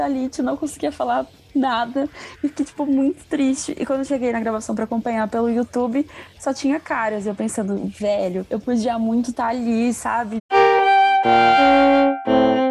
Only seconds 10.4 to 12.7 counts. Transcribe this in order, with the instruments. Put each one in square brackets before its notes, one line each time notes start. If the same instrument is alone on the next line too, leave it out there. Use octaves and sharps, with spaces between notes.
[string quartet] G4 A#4
G5
[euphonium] A#2 [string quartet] F5 G5
[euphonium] C#4
[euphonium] A2 [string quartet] C4